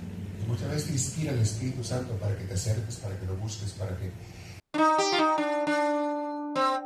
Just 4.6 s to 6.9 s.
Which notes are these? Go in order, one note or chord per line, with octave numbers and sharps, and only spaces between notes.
D4
D#4
G4
F4
D#4
D4
D4
C4